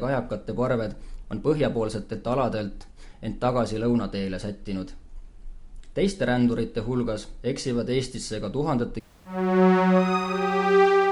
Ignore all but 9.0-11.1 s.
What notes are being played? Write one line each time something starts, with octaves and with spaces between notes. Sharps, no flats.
F#3
D#6
G4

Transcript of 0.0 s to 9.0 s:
kajakate parved on põhjapoolsetelt aladelt end tagasi lõunateele sättinud. teiste rändurite hulgas eksivad Eestisse ka tuhandete